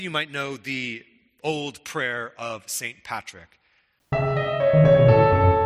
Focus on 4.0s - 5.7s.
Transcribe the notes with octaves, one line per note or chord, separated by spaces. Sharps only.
C#3 E5
D#5
C#5
D#3
C#3 C#5
B2
A2 A4
F#2 A4